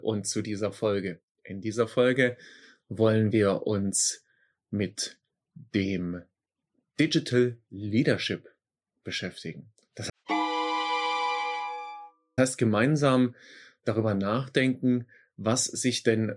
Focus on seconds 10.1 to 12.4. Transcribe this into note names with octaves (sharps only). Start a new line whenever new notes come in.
D#4 B4 F5 G#5 B5 C6 D6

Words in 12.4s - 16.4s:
heißt, gemeinsam darüber nachdenken, was sich denn